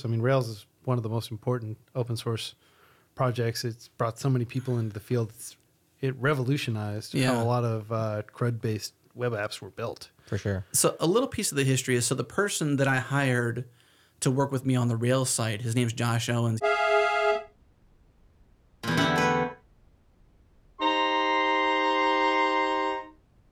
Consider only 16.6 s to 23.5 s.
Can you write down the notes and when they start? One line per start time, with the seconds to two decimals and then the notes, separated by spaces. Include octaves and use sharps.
16.63 G#4 E5 F5
18.83 E2 A#2
18.97 E2 D3 E4 G4 F#5
19.16 A3 B4
20.81 D#4 G4 C5 A#5 C6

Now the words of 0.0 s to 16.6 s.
I mean, Rails is one of the most important open source projects. It's brought so many people into the field. It's, it revolutionized Yeah. how a lot of uh, CRUD based web apps were built. For sure. So a little piece of the history is so the person that I hired to work with me on the Rails site, his name's Josh Owens.